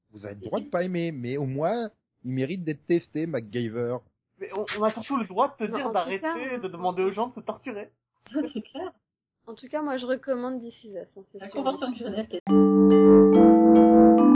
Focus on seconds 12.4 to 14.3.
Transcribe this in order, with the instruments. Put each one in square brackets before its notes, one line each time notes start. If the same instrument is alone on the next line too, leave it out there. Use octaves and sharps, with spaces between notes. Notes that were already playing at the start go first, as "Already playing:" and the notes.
[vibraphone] G3 D4 A4
G3 D4 A4
A3 E4 B4 F5
A3 E4 B4 F5
B3 D4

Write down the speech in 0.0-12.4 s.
Vous avez le droit de pas aimer, mais au moins, il mérite d'être testé, MacGyver. Mais on, on a surtout le droit de te en dire d'arrêter, de demander aux gens de se torturer. C'est clair. En tout cas, moi je recommande This Is Us, hein, La convention de Genève qu'a